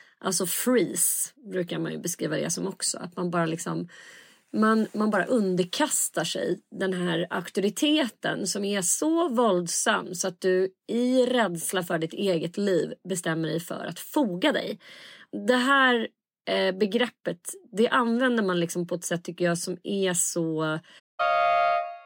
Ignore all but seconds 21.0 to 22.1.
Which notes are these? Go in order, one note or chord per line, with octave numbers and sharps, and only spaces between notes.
C#5 D#5 F5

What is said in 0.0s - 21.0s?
alltså freeze brukar man ju beskriva det som också. Att man bara liksom man, man bara underkastar sig den här auktoriteten som är så våldsam så att du i rädsla för ditt eget liv bestämmer dig för att foga dig. Det här eh, begreppet det använder man liksom på ett sätt tycker jag som är så